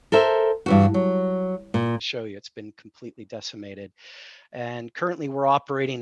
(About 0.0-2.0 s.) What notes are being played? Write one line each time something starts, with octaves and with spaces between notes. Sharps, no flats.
A4 A#4 C5 E5
G2 E3 F#4
F#3
A#2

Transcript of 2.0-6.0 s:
show you it's been completely decimated. And currently, we're operating